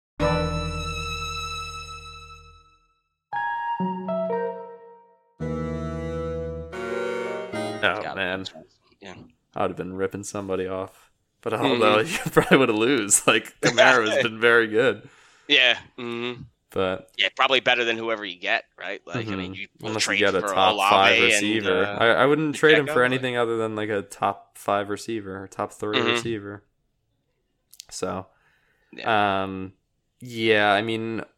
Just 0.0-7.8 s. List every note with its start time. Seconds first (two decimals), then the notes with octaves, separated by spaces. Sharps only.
0.20 E1 D#3 E3 D4 B4 D5 E6
3.33 G#5 A#5 G#6
3.80 F#3
4.08 E5
4.30 A#4 C5 A#5
5.40 D#2 D#3 E3 B4
6.73 A#2 F#3
6.90 G4 B4
7.25 G4 D#5
7.53 A2 D#4 G#4 D#5 F5 G5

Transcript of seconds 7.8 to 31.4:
Oh, have got man. Yeah. I would have been ripping somebody off. But although you probably would have lose. Like Kamara has been very good, Yeah. hmm but Yeah, probably better than whoever you get, right? Like, I mean, Mhm. you unless you get a top Olave five and, receiver, uh, I, I wouldn't trade him for like- anything other than like a top five receiver or top 3 Mhm. receiver. So, Yeah. um, yeah, I mean